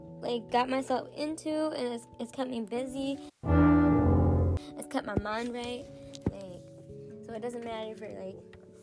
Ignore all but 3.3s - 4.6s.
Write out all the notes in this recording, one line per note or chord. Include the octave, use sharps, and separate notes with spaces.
E2 D4
F1 D2